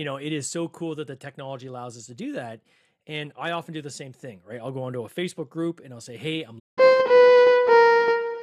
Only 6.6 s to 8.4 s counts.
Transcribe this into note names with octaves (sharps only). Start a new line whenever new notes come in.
C5
B4
A#4